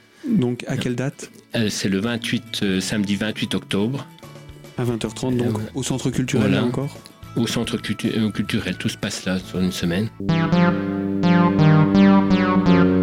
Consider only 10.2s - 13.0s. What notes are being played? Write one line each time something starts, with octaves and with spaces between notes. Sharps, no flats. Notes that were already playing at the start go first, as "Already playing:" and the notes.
Already playing: G2
E3
G2 F3
F3
D#3
G3
F#3
F#2 F3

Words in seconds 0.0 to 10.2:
Donc à quelle date? C'est le 28, samedi 28 octobre. À 20h30, donc au centre culturel là encore au centre euh, culturel. Tout se passe là sur une semaine.